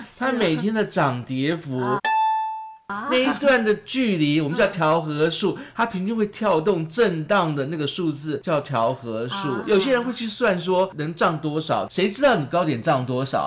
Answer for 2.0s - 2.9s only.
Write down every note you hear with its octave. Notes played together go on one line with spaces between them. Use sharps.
A5